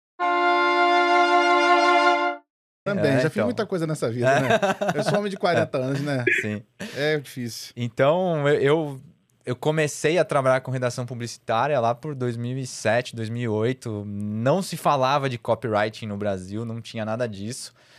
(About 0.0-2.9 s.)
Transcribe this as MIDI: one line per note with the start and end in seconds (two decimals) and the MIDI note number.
0.20 2.32 62
0.20 2.32 65
0.20 2.32 77